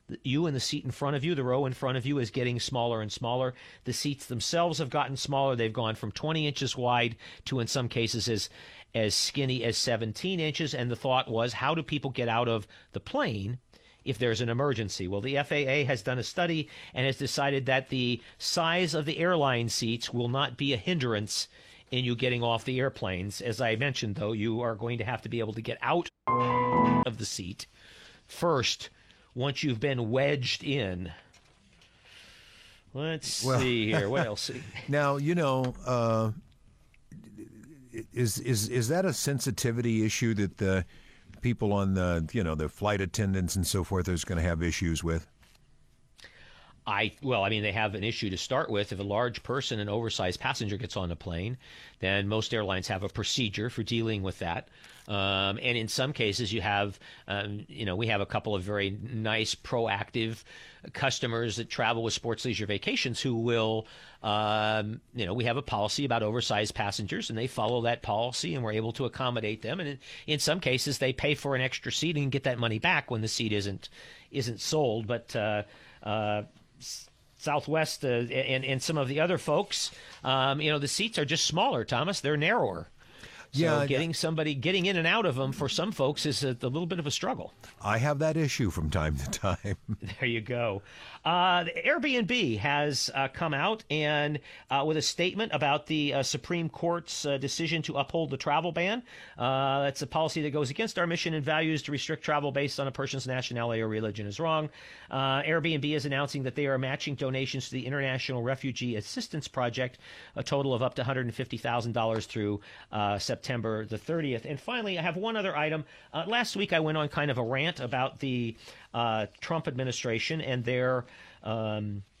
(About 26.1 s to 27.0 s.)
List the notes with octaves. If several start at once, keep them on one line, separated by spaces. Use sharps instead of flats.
B2 B3 C6
B5
E2 B2 A3 B5